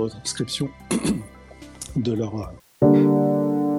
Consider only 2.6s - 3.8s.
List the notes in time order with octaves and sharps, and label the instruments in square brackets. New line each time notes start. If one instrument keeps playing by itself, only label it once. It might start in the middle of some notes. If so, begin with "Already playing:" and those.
[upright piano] D3 G3 A#3 D4